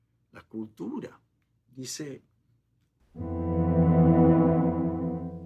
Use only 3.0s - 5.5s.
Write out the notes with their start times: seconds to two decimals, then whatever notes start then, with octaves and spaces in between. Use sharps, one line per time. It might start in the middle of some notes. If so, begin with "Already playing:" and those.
3.16 F2 E3 B3 C4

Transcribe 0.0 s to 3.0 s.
la cultura. Dice,